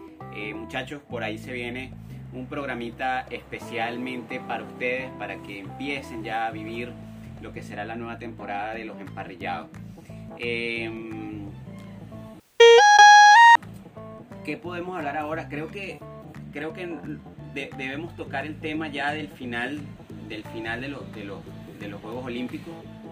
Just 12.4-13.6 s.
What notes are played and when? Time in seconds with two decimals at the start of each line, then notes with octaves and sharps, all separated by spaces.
12.60 A#4
12.79 G#5
12.99 G#5
13.35 A#5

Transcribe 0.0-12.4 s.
Eh, muchachos, por ahí se viene un programita especialmente para ustedes, para que empiecen ya a vivir lo que será la nueva temporada de los emparrillados. Em,